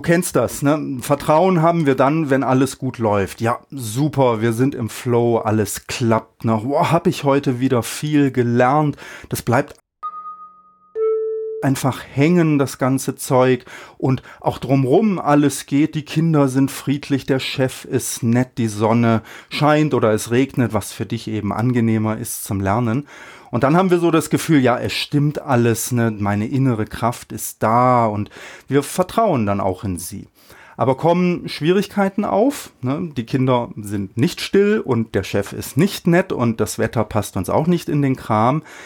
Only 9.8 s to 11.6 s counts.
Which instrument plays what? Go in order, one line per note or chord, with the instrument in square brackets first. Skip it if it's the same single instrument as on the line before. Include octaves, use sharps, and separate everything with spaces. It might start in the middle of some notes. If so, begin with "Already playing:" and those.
[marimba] D#6
A4